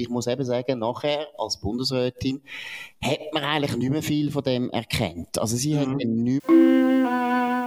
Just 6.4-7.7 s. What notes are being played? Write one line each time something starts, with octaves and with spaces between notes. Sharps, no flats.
C4 E4
B3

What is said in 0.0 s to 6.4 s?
ich muss eben sagen, nachher als Bundesrätin hat man eigentlich nicht mehr viel von dem erkannt. Also sie mhm. hat nicht